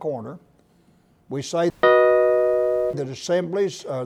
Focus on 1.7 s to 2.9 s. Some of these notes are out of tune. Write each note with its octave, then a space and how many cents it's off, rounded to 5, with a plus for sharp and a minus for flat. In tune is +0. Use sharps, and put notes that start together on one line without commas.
F#4 +0 B4 -25 D#5 +0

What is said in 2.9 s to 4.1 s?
that assemblies, uh,